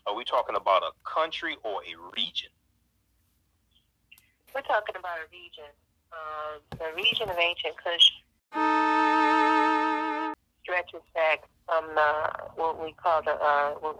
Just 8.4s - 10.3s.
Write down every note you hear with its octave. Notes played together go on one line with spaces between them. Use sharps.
D#4 A4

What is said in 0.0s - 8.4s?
Are we talking about a country or a region? We're talking about a region. Uh, the region of ancient Kush